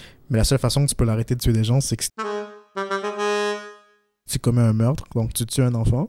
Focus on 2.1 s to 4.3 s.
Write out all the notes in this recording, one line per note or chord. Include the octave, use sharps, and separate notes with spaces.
A3
G#3
G3
G3
G#3
G#3